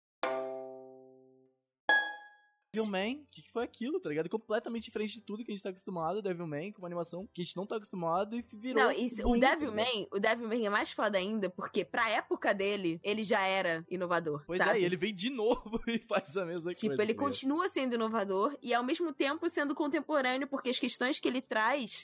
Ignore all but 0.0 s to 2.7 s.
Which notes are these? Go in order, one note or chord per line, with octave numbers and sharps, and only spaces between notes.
C3
G#5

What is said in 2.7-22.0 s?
Devilman, que, que foi aquilo, tá ligado? Completamente diferente de tudo que a gente tá acostumado. Devilman, com uma animação que a gente não tá acostumado e virou. Não, isso, boom, o tá ligado? Devilman, o Devilman é mais foda ainda, porque pra época dele, ele já era inovador, Pois sabe? é, ele vem de novo e faz a mesma Tipo, coisa. ele tá ligado? continua sendo inovador e ao mesmo tempo sendo contemporâneo, porque as questões que ele traz